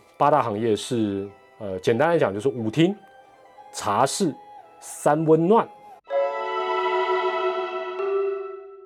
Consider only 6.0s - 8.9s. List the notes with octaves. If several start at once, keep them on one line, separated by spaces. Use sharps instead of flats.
F#4 A4 C#5 E5 F5 B5
G4